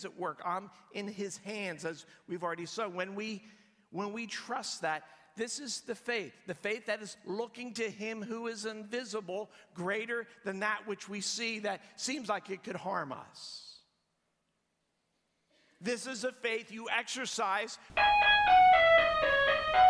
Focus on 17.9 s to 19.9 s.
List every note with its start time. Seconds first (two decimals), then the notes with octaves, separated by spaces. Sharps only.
17.99 G#5
18.23 G#5
18.48 F#5
18.73 E5
18.98 D#5
19.23 C#5
19.48 D#5
19.74 F#5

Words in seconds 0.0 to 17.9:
at work. I'm in His hands, as we've already said. When we when we trust that, this is the faith, the faith that is looking to Him who is invisible, greater than that which we see that seems like it could harm us. This is a faith you exercise